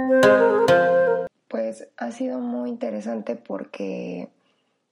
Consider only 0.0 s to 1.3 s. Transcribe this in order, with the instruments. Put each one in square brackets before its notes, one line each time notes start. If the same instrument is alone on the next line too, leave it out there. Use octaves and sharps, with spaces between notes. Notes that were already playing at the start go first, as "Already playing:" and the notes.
Already playing: [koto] C4
[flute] C5
[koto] G#3
[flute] A#4
G#4
A#4
[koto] F3 [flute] C5
[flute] A#4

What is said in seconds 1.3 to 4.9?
pues ha sido muy interesante porque